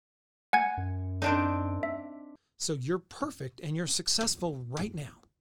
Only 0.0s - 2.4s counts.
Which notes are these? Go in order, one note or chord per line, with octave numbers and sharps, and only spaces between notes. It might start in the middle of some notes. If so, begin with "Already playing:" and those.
F#5 G#5 G#6
F#2
C4 D4 D#4
E5